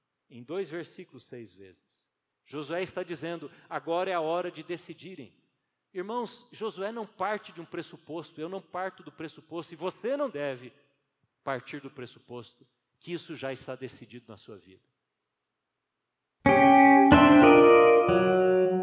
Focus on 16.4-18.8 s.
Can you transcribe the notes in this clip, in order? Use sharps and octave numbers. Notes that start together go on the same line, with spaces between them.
C#4 G4
D4 C5 E5 G5
F4 A#4 D5 D#5
F#3